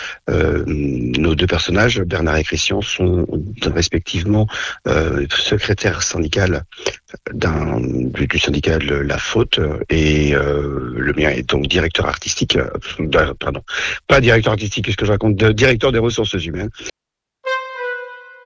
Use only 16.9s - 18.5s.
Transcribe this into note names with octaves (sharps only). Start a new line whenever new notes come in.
C5
B4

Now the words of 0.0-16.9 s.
Nos deux personnages, Bernard et Christian, sont respectivement secrétaires syndical d'un du, du syndicat La Faute et le mien est donc directeur artistique, pardon, pas directeur artistique, qu'est-ce que je raconte, directeur des ressources humaines